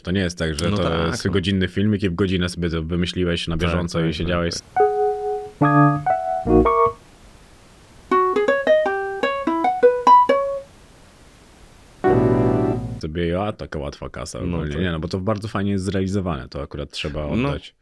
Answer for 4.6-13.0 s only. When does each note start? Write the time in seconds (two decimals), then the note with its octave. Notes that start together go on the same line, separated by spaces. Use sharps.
4.76 G#4 F#5
5.61 D3 D4 F5 D6 D#6 G#6
6.06 E5 F#5
6.45 A#1 A#3 D#4 F#4
6.65 A#4 E5 A#5 C#6 D6
8.11 F#4
8.36 G#4
8.48 C#5
8.67 D#5
8.86 G4
9.23 C#5
9.47 E4
9.64 F#5
9.83 B4
10.07 B5
10.29 C#5
12.04 A1 B2 G3 D4 E4 F#4